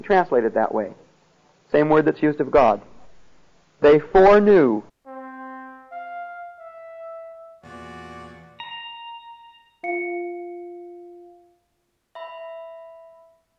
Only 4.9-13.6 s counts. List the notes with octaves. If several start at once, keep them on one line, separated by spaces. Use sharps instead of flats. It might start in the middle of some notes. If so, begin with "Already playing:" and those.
C4
F5
E5
E2 A#2 F#4 D5
A#5
F4 F5 C#7
E5 B5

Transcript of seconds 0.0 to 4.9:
translated that way. Same word that's used of God. They foreknew